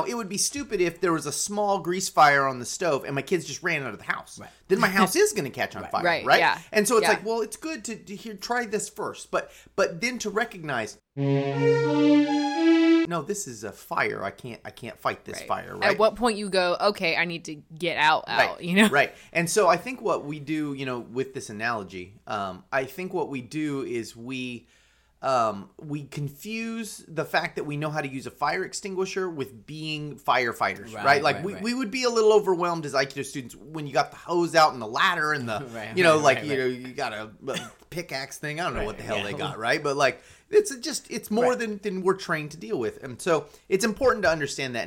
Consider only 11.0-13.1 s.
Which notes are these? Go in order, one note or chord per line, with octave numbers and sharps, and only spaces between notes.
C#3
A#4
D4
G#5
E4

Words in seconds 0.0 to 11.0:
it would be stupid if there was a small grease fire on the stove and my kids just ran out of the house. Right. Then my house is going to catch on fire. Right, Right. yeah. And so it's Yeah. like, well, it's good to, to hear, try this first, but but then to recognize,